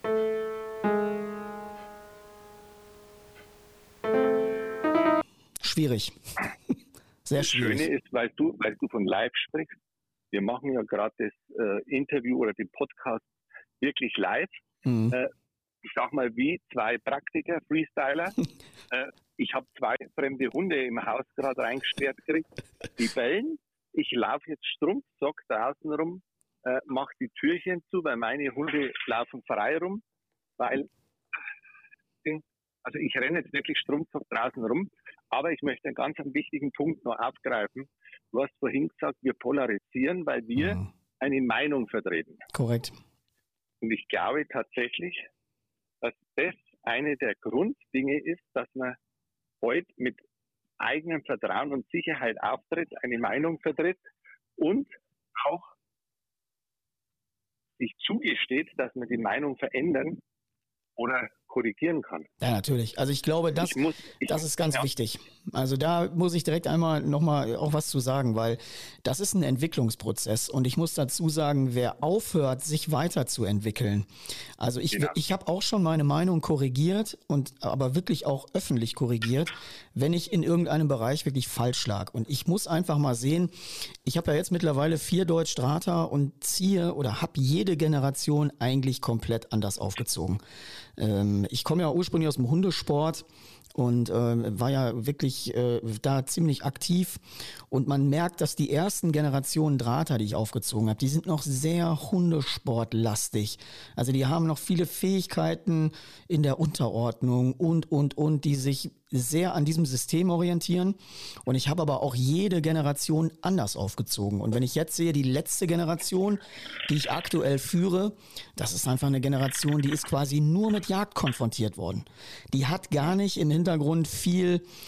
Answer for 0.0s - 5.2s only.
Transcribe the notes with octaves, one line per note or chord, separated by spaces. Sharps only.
A3
G#3
A3
C4
A3
D#4
E4
D#4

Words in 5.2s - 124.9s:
Schwierig. Sehr schwierig. Das Schöne ist, weil du, weil du von live sprichst, wir machen ja gerade das äh, Interview oder den Podcast wirklich live. Mhm. Äh, ich sag mal, wie zwei Praktiker, Freestyler. äh, ich habe zwei fremde Hunde im Haus gerade reingesperrt gekriegt. Die bellen. Ich laufe jetzt Strumpfsock draußen rum, äh, mache die Türchen zu, weil meine Hunde laufen frei rum, weil also ich renne jetzt wirklich Strumpfsock draußen rum, aber ich möchte einen ganz wichtigen Punkt noch aufgreifen. Du hast vorhin gesagt, wir polarisieren, weil wir mhm. eine Meinung vertreten. Korrekt. Und ich glaube tatsächlich, dass das eine der Grunddinge ist, dass man heute mit eigenem Vertrauen und Sicherheit auftritt, eine Meinung vertritt und auch sich zugesteht, dass man die Meinung verändern oder korrigieren kann. Ja, natürlich. Also ich glaube, das, ich muss, ich, das ist ganz ja. wichtig. Also da muss ich direkt einmal nochmal auch was zu sagen, weil das ist ein Entwicklungsprozess und ich muss dazu sagen, wer aufhört, sich weiterzuentwickeln. Also ich, genau. ich habe auch schon meine Meinung korrigiert und aber wirklich auch öffentlich korrigiert, wenn ich in irgendeinem Bereich wirklich falsch lag. Und ich muss einfach mal sehen, ich habe ja jetzt mittlerweile vier Deutsch-Strata und ziehe oder habe jede Generation eigentlich komplett anders aufgezogen. Ähm, ich komme ja ursprünglich aus dem Hundesport und äh, war ja wirklich äh, da ziemlich aktiv. Und man merkt, dass die ersten Generationen Drahter, die ich aufgezogen habe, die sind noch sehr hundesportlastig. Also die haben noch viele Fähigkeiten in der Unterordnung und, und, und, die sich sehr an diesem System orientieren. Und ich habe aber auch jede Generation anders aufgezogen. Und wenn ich jetzt sehe, die letzte Generation, die ich aktuell führe, das ist einfach eine Generation, die ist quasi nur mit Jagd konfrontiert worden. Die hat gar nicht im Hintergrund viel